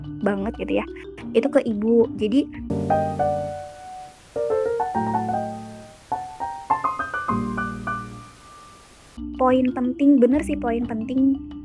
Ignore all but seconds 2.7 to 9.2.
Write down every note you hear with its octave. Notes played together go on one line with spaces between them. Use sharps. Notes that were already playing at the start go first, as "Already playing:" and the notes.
Already playing: F#2 D3 G3 A#3 D4
D#5 G5
D5 F#5
A#4 D5
A4 C5
A#4
F#5 A5
A2 F#3 A3 G5 A#5
A#5
F#5 A5
F#5
D#5 G5
F#5 A5
G5 A#5
A5 C6
C6 D#6
D#6 G6
D6 F#6
A#1 A#2 G3 C6 D#6
D6 F#6
D6 F#6